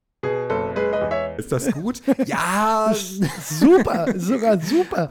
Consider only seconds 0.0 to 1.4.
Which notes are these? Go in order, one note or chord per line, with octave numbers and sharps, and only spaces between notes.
B2 G#4
F#1 A4
G#3 G#4 B4
B4 D#5
E2
C#5 E5